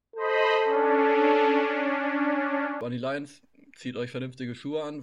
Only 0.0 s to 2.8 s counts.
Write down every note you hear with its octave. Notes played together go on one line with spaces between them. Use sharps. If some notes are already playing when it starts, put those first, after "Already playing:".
A4 C5 D#5 B5
C#4 D4